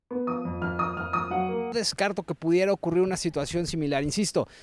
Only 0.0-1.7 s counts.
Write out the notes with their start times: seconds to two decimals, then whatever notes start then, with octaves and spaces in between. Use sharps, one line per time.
0.11 B3
0.27 F3 D#6
0.45 F2
0.61 F2 F6
0.79 F2 D#6
0.97 F2 F6
1.13 F2 D#6
1.30 F#3 F#5
1.49 A#3